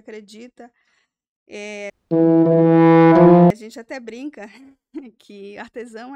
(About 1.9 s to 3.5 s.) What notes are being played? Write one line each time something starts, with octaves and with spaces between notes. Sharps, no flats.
E3
E3
F3